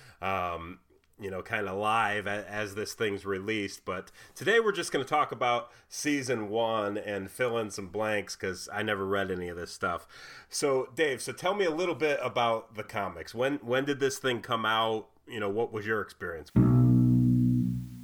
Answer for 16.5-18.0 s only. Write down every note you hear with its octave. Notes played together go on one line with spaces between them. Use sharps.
B1